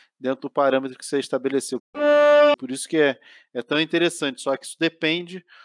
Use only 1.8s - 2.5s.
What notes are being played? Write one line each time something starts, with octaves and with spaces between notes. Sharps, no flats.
D4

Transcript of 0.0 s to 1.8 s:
dentro do parâmetro que você estabeleceu.